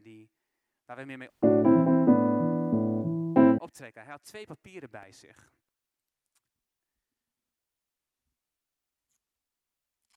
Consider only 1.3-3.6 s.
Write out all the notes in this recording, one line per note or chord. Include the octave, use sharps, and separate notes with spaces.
A2 D4 F#4
C4 E4
E3
C4 E4
A2 B3 D4
E3
A2
E3
A2 C4 E4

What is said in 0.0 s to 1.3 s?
die, waar we meer mee